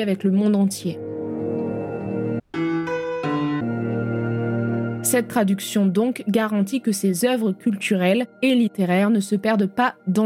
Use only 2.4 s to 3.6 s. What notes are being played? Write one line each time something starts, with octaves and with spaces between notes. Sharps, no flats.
E3
B4
D3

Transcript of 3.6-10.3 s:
Cette traduction donc garantit que ces œuvres culturelles et littéraires ne se perdent pas dans